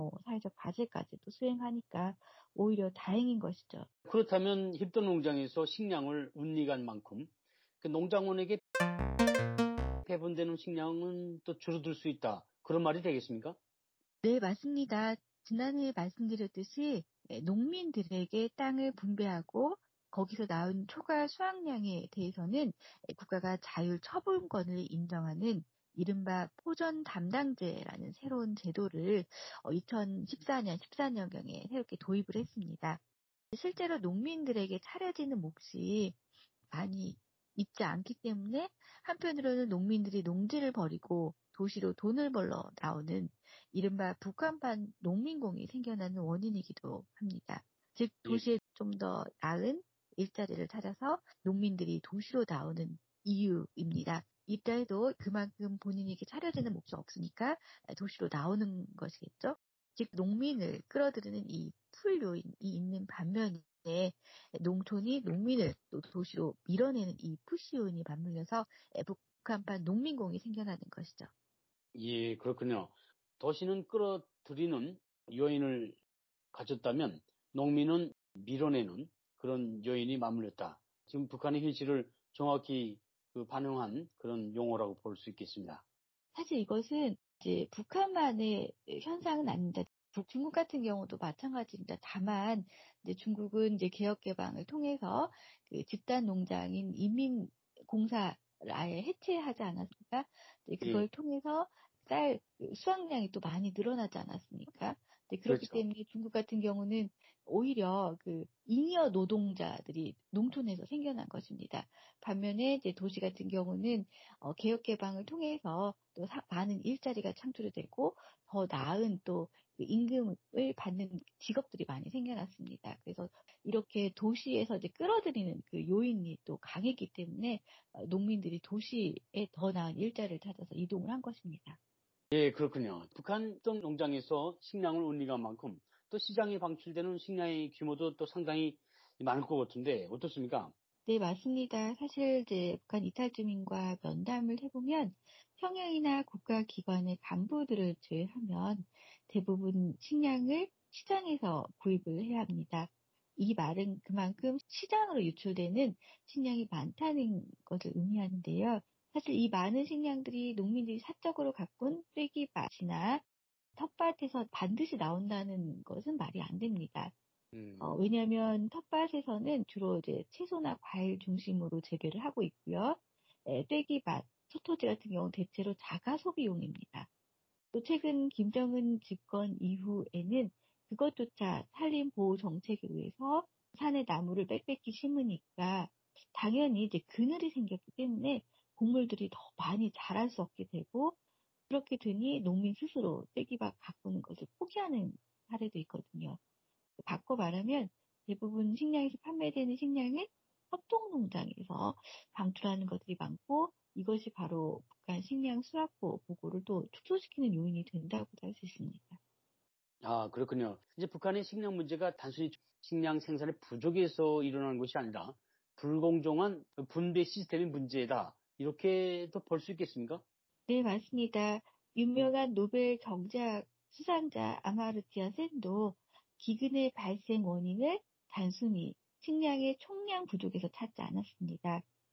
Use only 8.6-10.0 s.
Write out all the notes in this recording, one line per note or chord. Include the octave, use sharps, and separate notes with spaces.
C5
F3 D5
C2
A#3 C5
D5
A#2 C5
A#3
C2